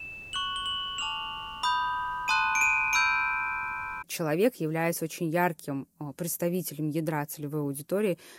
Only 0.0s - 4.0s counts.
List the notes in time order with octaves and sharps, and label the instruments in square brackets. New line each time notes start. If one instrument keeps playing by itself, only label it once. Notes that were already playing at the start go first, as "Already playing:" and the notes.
Already playing: [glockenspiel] E7
C#6 F#6 F#7
G7
F#7
A5 D6 F6 F7
B5 D#6 G6
A5 C6 D#6 F#6 D#7
D7
D#7
B5 E6 G6 D7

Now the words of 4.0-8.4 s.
человек является очень ярким э, представителем ядра целевой аудитории,